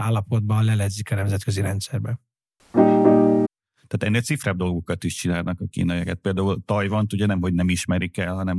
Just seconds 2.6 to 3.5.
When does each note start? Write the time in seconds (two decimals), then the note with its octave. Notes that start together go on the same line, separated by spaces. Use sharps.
2.74 A#2 G3 D#4 G4
3.04 A#2 G3 D#4 G4